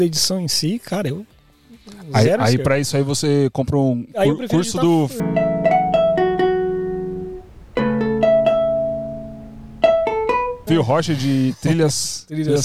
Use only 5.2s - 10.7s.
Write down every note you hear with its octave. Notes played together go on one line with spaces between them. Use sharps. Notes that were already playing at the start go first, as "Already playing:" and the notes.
Already playing: F#2 C#3 E3 A3
E5
E5
F#5
E5
F#4
F#4
C#3 A3 C#4 B4
A4
E5
E5
E5
A4
B4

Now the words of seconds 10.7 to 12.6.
Phil Rocha de trilhas, trilha Trilhas.